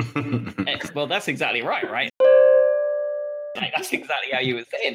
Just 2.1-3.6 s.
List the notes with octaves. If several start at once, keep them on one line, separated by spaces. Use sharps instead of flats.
C5
D5